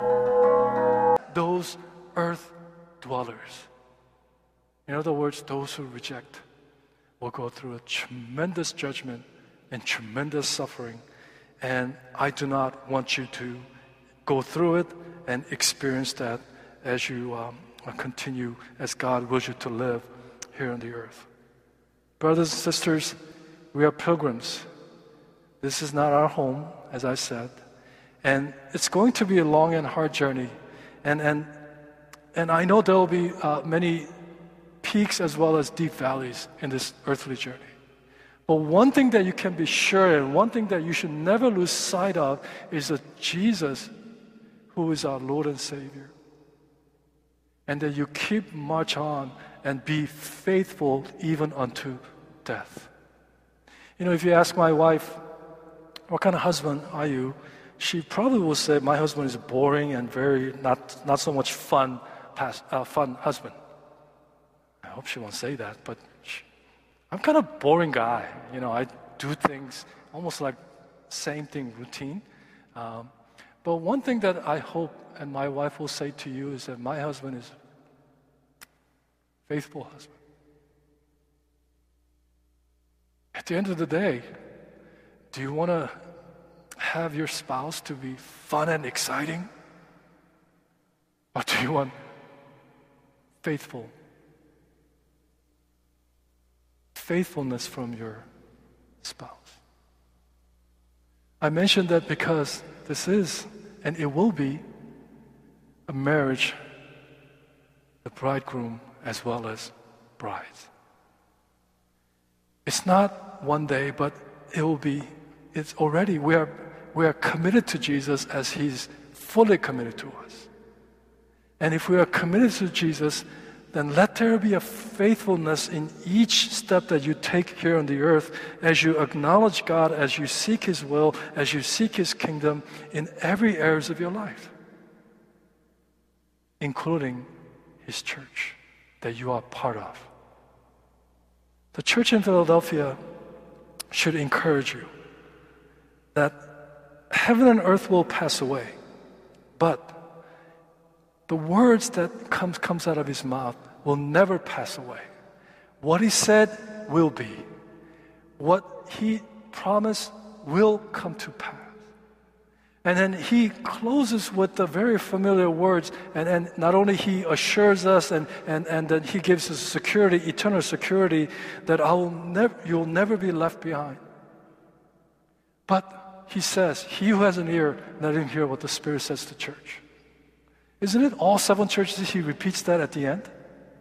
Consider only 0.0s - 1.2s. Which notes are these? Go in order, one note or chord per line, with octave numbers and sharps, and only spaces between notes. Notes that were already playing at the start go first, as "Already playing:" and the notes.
Already playing: B2 G#3 E4
B3
B2
G#3 C#4
B2
B3 D#4
B2